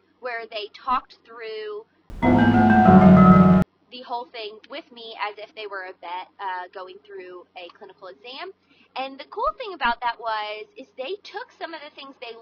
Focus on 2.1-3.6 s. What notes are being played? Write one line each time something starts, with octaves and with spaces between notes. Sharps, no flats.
A1 G#2 F3 B3
A#3
A3
G#3
F#2 D3 F#3 G3
F3
E3
E3